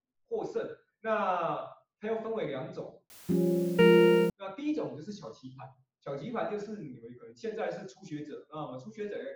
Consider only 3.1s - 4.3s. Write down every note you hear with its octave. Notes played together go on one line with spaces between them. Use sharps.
F3 G3 C#4
F3 G#3 A#4